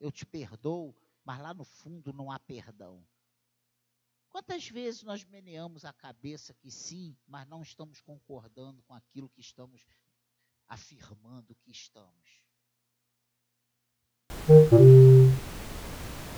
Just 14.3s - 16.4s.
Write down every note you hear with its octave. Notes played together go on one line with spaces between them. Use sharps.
D#3
A#2
C3